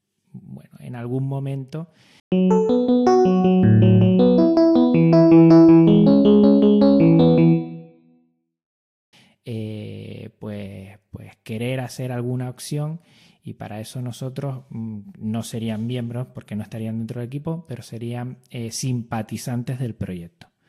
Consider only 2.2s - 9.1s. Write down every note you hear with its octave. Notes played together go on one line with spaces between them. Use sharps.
F#3
A4
B3
B3
F#4
F#3
F#3
A2
F#3
F#3
B3
E4
E4
B3
E3
E4
E3
E4
E3
G#3
C#4
G#3
C#4
G#3
C#4
E3
B3
E3